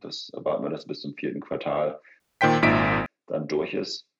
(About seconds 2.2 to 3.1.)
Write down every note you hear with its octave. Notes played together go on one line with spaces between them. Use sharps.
A#2 D#3 C5 G5 B6
G#1 A#2 D#4 E5 B6 D7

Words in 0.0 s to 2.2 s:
Das erwarten wir, dass bis zum vierten Quartal